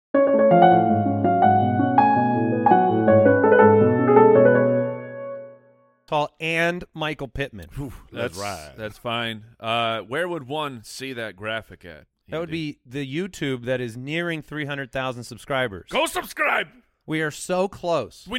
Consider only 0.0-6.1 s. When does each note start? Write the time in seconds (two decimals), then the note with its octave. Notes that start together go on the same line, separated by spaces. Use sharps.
0.14 C#4 C#5
0.27 C#5
0.33 A3
0.39 C#5
0.51 F3 F5
0.62 F#5
0.70 A2 F5
0.88 G#2
1.05 C#4
1.24 F#3 F5
1.42 G#2 F#5
1.61 B2
1.79 C#4
1.97 A3 G#5
2.16 B2
2.34 A2
2.52 B3
2.66 G#5
2.71 F#3 F#5
2.89 A2
3.07 G#2 C#5
3.25 C#4 B4
3.43 G#3 A4
3.52 B4
3.59 G#2 A4
3.81 B2
3.99 C#4
4.08 G#4
4.16 G#3 A4
4.35 B2 C#5
4.45 B4
4.55 C#5